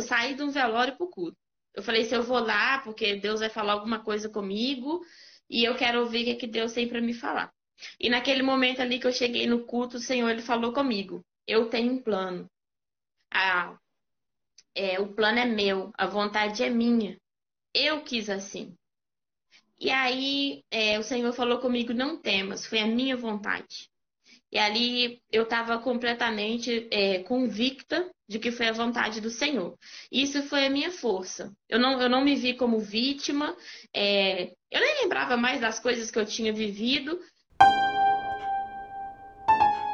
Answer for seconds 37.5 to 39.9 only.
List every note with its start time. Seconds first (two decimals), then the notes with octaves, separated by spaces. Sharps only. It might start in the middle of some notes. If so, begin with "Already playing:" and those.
37.60 G5
39.48 A5
39.60 G#5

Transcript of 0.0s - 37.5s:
Eu saí de um velório para o culto. Eu falei, se eu vou lá, porque Deus vai falar alguma coisa comigo e eu quero ouvir o que, é que Deus tem para me falar. E naquele momento ali que eu cheguei no culto, o Senhor ele falou comigo: Eu tenho um plano. Ah, é, o plano é meu, a vontade é minha. Eu quis assim. E aí é, o Senhor falou comigo: Não temas, foi a minha vontade. E ali eu estava completamente é, convicta de que foi a vontade do Senhor. Isso foi a minha força. Eu não, eu não me vi como vítima, é, eu nem lembrava mais das coisas que eu tinha vivido.